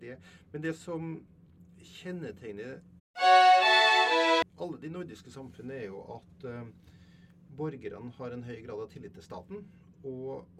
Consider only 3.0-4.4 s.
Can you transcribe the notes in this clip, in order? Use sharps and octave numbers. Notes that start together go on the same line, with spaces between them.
F#4 C#5 F#5
F#4 A4 E5 A5
E4 B4 E5